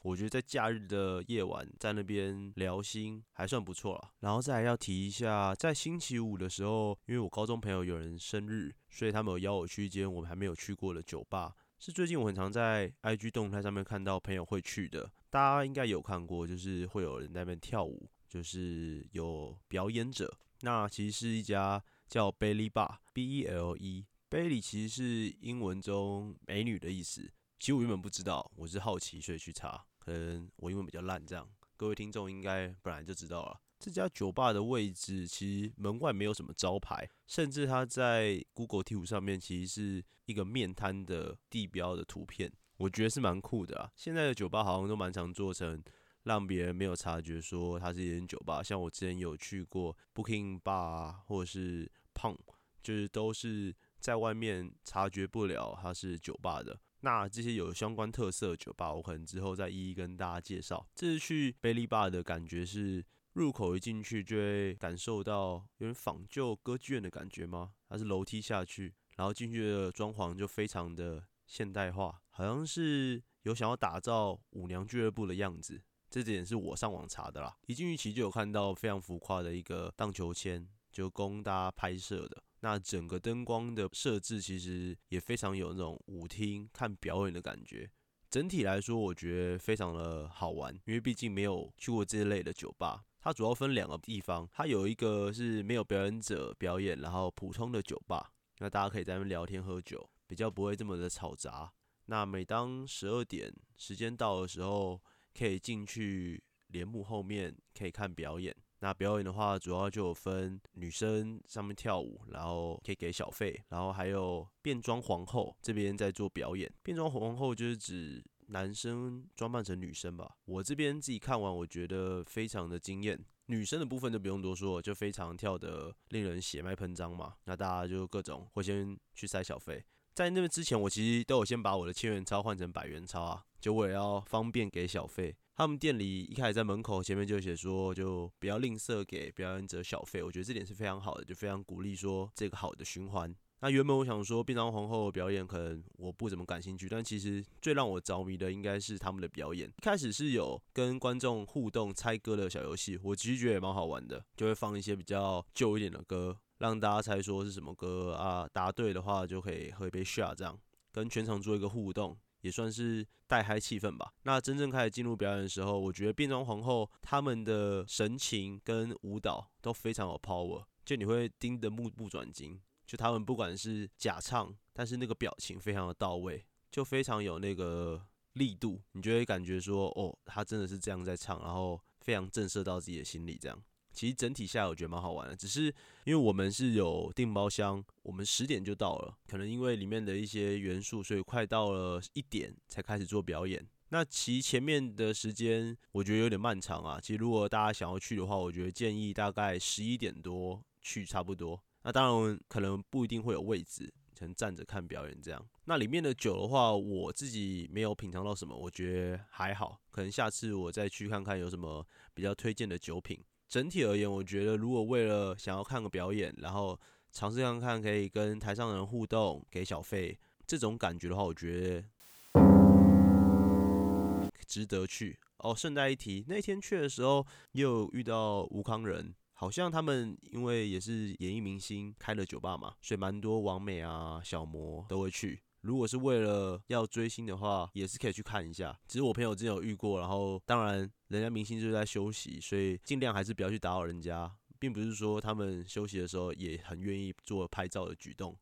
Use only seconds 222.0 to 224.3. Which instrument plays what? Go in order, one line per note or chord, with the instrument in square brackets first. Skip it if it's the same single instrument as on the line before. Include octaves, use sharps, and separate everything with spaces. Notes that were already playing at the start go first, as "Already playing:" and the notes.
[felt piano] E2 G2 C4 C#4